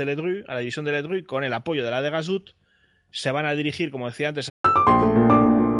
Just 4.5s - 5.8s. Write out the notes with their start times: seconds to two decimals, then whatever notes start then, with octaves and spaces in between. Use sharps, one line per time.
4.64 E6
4.76 D6
4.87 A#1 C6
5.01 A3
5.16 A#2
5.30 D4 D6
5.45 A#2
5.58 A#2